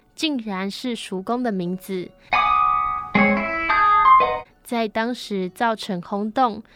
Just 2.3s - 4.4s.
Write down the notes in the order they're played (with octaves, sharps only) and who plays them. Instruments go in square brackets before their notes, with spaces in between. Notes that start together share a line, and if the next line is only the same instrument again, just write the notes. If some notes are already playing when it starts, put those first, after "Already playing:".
[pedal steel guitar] F#5 G#5 B5 D6 D#6
G#3 C4 C#5
E4 E5
G#4 A5 D#6 G6
C6
B4 D#5 F#5 A#5